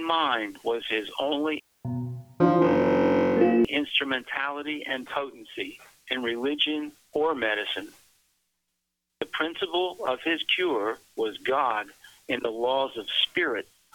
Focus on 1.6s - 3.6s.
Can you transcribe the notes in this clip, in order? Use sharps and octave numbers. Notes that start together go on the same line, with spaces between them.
B2
E3 F3 D4
F#1
A#3 F4